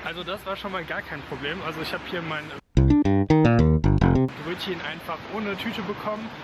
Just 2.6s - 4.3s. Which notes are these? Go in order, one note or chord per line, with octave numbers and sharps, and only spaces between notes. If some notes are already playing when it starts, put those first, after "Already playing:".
C2
D4
G2
D#3
A#2
D#2
G1
F1
C3